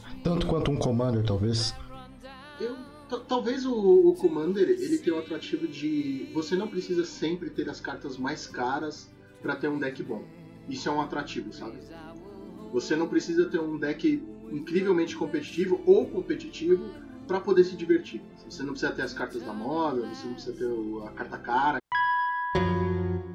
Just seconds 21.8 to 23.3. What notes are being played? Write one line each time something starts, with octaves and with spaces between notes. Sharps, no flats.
B5 G#6
F#2 F3 F#3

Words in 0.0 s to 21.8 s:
Tanto quanto um Commander, talvez. Talvez o, o, Commander ele tenha o atrativo de você não precisa sempre ter as cartas mais caras para ter um deck bom. Isso é um atrativo, sabe? Você não precisa ter um deck incrivelmente competitivo ou competitivo para poder se divertir. Você não precisa ter as cartas da moda, você não precisa ter a carta cara